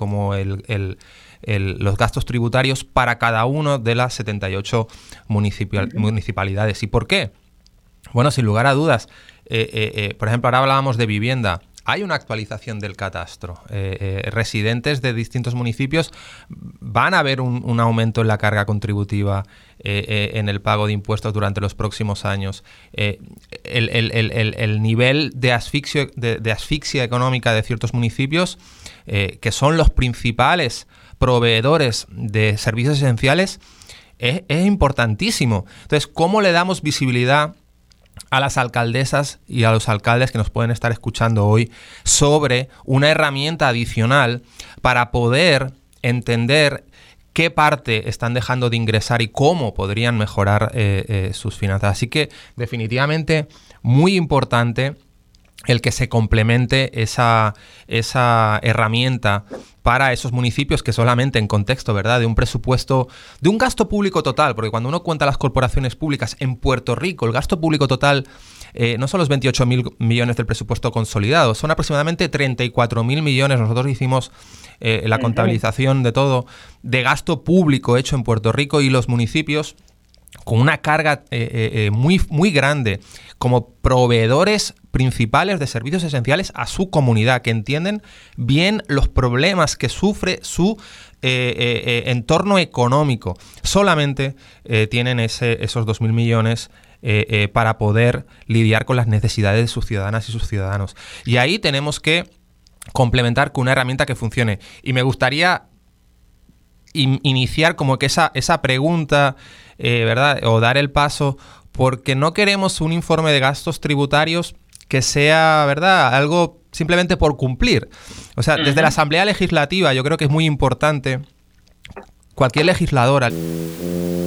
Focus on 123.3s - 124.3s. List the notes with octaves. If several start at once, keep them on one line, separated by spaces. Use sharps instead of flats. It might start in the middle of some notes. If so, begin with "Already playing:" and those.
Already playing: E2
F2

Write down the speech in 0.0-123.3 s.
como el, los gastos tributarios para cada uno de las 78 municipalidades. ¿Y por qué? Bueno, sin lugar a dudas, por ejemplo, ahora hablábamos de vivienda hay una actualización del catastro. Eh, eh, residentes de distintos municipios van a ver un, aumento en la carga contributiva eh, en el pago de impuestos durante los próximos años. El, nivel de asfixia, de, asfixia, económica de ciertos municipios, que son los principales proveedores de servicios esenciales, es, es importantísimo. Entonces, ¿cómo le damos visibilidad? A las alcaldesas y a los alcaldes que nos pueden estar escuchando hoy sobre una herramienta adicional para poder entender qué parte están dejando de ingresar y cómo podrían mejorar eh, eh, sus finanzas. Así que definitivamente muy importante el que se complemente esa, esa herramienta para esos municipios que solamente en contexto, ¿verdad?, de un presupuesto, de un gasto público total, porque cuando uno cuenta las corporaciones públicas en Puerto Rico, el gasto público total eh, no son los 28 mil millones del presupuesto consolidado, son aproximadamente 34 mil millones. Nosotros hicimos eh, la contabilización de todo de gasto público hecho en Puerto Rico y los municipios con una carga eh, muy, muy grande como proveedores principales de servicios esenciales a su comunidad, que entienden bien los problemas que sufre su eh, eh, eh, entorno económico. Solamente tienen ese, esos 2.000 millones para poder lidiar con las necesidades de sus ciudadanas y sus ciudadanos. Y ahí tenemos que complementar con una herramienta que funcione. Y me gustaría iniciar como que esa, esa pregunta, ¿verdad? O dar el paso, porque no queremos un informe de gastos tributarios que sea, ¿verdad? Algo simplemente por cumplir. O sea, desde la Asamblea Legislativa yo creo que es muy importante cualquier legisladora,